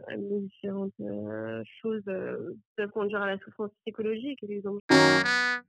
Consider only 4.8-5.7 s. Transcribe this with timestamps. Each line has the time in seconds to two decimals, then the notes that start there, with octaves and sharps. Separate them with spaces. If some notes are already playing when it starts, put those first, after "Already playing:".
4.90 F#2 D#3 F#3 A#3 C#4
5.24 B3